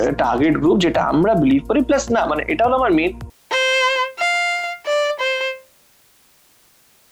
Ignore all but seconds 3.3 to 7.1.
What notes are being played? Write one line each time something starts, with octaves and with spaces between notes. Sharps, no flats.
C5
F5
D5
C5